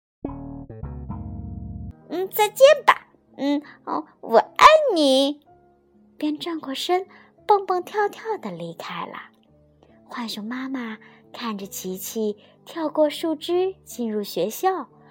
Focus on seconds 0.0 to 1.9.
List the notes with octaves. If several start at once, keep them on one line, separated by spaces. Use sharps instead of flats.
D#1 C#4
A2
C#2 B2
C2 F2 G#2 A#3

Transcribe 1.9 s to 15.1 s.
嗯，再见吧。嗯哦，我爱你。”便转过身，蹦蹦跳跳的离开了。浣熊妈妈看着琪琪跳过树枝进入学校，